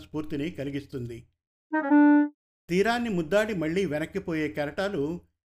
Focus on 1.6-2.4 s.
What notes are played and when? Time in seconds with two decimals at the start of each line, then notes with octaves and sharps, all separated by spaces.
1.73 D#4
1.82 C#4
1.91 D4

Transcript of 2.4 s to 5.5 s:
తీరాన్ని ముద్దాడి మళ్ళీ వెనక్కిపోయే కెరటాలు